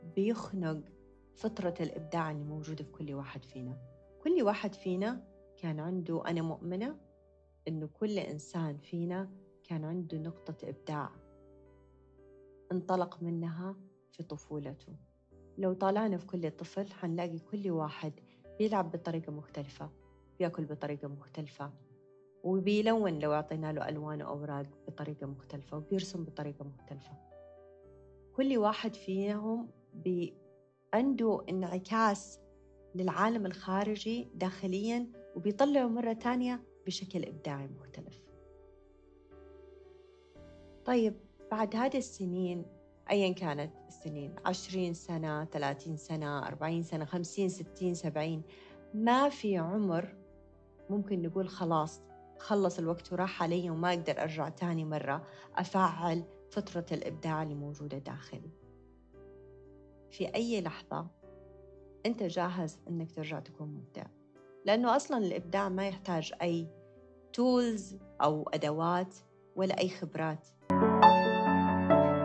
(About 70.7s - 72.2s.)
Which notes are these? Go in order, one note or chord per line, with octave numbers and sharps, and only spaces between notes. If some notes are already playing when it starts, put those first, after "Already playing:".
Already playing: F#2 D3 F#3 B5
A3
F#3 A5
A3
F#2
F#2
D3 E5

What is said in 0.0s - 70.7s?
بيخنق فطرة الإبداع اللي موجودة في كل واحد فينا. كل واحد فينا كان عنده أنا مؤمنة إنه كل إنسان فينا كان عنده نقطة إبداع انطلق منها في طفولته. لو طالعنا في كل طفل حنلاقي كل واحد بيلعب بطريقة مختلفة بياكل بطريقة مختلفة وبيلون لو أعطينا له ألوان وأوراق بطريقة مختلفة وبيرسم بطريقة مختلفة. كل واحد فيهم بي عنده انعكاس للعالم الخارجي داخليا وبيطلعه مرة تانية بشكل إبداعي مختلف. طيب بعد هذه السنين أيا كانت السنين عشرين سنة ثلاثين سنة أربعين سنة خمسين ستين سبعين. ما في عمر ممكن نقول خلاص خلص الوقت وراح علي وما أقدر أرجع تاني مرة أفعل فطرة الإبداع اللي موجودة داخلي. في أي لحظة أنت جاهز أنك ترجع تكون مبدع؟ لأنه أصلا الإبداع ما يحتاج أي تولز أو أدوات ولا أي خبرات.